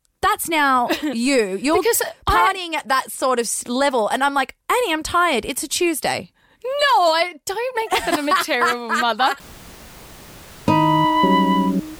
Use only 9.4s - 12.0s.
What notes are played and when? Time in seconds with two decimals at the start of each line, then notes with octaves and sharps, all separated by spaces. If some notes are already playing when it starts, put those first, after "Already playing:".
10.68 D#3 D#4 B5
11.23 F#3 G3 C#4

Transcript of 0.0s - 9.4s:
That's now you. You're Because I- partying at that sort of level, and I'm like, Annie, I'm tired. It's a Tuesday. No, I don't make that I'm a terrible mother.